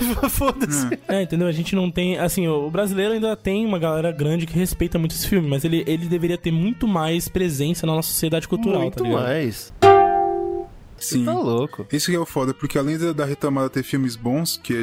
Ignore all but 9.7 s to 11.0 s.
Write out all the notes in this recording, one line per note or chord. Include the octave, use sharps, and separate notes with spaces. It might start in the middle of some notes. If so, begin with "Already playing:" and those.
F4 G4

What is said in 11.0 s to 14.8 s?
Sim. Você tá louco. Esse que é o foda, porque além da, da retomada ter filmes bons, que a